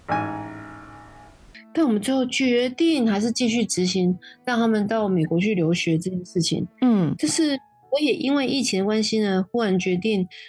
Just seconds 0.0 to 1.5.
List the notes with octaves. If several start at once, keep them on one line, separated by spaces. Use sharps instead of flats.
A1 G#2 G#5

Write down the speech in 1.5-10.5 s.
但我们最后决定还是继续执行，让他们到美国去留学这件事情。嗯，就是我也因为疫情的关系呢，忽然决定